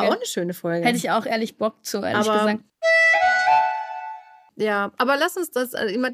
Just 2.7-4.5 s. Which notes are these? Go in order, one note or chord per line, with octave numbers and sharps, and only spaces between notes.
E5
G#5
F#5
A5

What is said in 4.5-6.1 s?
Ja, aber lass uns das, also